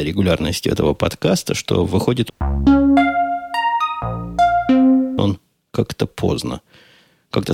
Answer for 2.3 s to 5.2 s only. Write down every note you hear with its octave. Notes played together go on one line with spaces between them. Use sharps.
C#2
C#4
F5
A#5
D#6
A#1
F5
C4